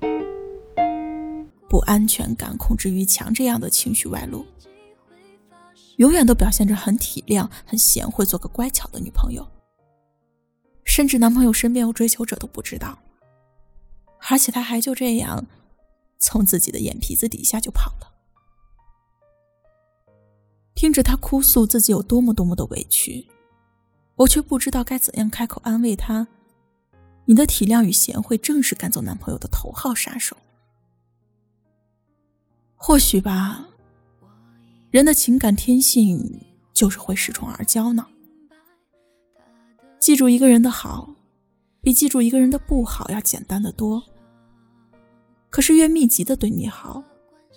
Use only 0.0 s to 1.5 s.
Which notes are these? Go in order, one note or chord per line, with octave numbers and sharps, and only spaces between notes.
D#4 A4 F#5
G4
D#4 F5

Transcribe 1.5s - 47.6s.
不安全感、控制欲强这样的情绪外露，永远都表现着很体谅、很贤惠，做个乖巧的女朋友。甚至男朋友身边有追求者都不知道，而且他还就这样从自己的眼皮子底下就跑了。听着他哭诉自己有多么多么的委屈，我却不知道该怎样开口安慰他。你的体谅与贤惠，正是赶走男朋友的头号杀手。或许吧，人的情感天性就是会恃宠而骄呢。记住一个人的好，比记住一个人的不好要简单的多。可是越密集的对你好，